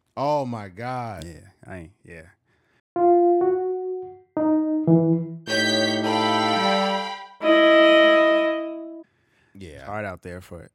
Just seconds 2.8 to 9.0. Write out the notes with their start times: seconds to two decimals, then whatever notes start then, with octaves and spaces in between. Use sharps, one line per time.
2.96 F4
3.41 F#4
4.37 D#4
4.87 E3
5.48 A2 D#4 G4 C#5 G6 B6
6.04 A4 F5 G5 B5
6.56 G3
7.42 E4 D#5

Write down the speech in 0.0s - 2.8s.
Oh my god. Yeah. I ain't, yeah.